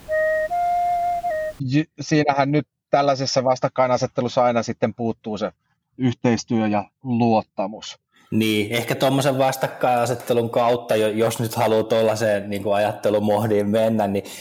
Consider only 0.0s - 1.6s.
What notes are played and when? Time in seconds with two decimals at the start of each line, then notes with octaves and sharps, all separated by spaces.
0.09 D#5
0.50 F5
1.23 F5
1.31 D#5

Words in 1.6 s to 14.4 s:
siinähän nyt tällaisessa vastakkainasettelussa aina sitten puuttuu se yhteistyö ja luottamus. Niin, ehkä tuommoisen vastakkainasettelun kautta, jos nyt haluaa tuollaiseen niin ajattelumohdiin mennä, niin